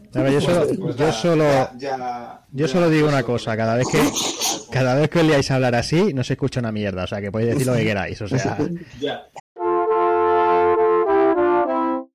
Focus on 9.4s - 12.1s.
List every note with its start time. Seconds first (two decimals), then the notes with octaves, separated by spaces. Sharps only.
9.57 F4 A4
9.87 F4 A4
10.75 F4 A4
11.05 E4 G4
11.34 D4 F4
11.65 C4 E4